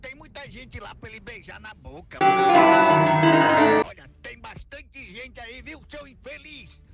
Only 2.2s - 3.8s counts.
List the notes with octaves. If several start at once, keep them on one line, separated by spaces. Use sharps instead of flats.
F#3 G4
F#3
F4
G2 E4
F#3
D#3
D#3
G#3 E4
D#4
G#2
D#4
A3 D4